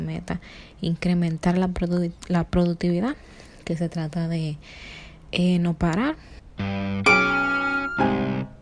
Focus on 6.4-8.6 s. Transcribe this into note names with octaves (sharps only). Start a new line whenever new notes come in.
G2
B1 C#4 G#4 D6 F6
C2 G#2 C3 G#5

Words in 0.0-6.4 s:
meta, incrementar la, la productividad, que se trata de eh, no parar,